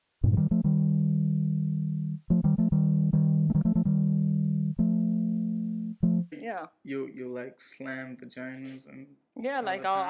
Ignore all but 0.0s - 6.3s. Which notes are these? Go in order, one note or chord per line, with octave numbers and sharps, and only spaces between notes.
G2 A#2
F3
D#3 G3
F3 A3
D#3 G3
F3 A3
D#3 G3
F3 A3
D#3 G3
D#3 G3
A3
D#3 G3
F3 A3
F3 A3
D#3 G3
F3 A3
F3 A3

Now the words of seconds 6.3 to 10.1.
Yeah. You you like slam vaginas and Yeah, like I'll?